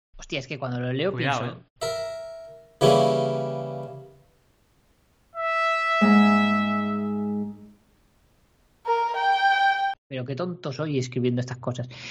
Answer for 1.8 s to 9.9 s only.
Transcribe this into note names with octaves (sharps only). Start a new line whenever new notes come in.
A#4 E5
C#3 E3 G3 A#3 C#4 E4
E5
G#2 G#3
A#4
G5